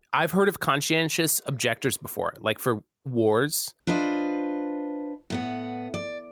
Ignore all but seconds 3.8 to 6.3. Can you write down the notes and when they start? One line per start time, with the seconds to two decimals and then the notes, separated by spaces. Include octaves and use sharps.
3.87 D4 F4 B4 C5 D#5
5.30 A2 B3 F#5
5.94 D5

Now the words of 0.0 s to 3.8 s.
I've heard of conscientious objectors before, like for wars.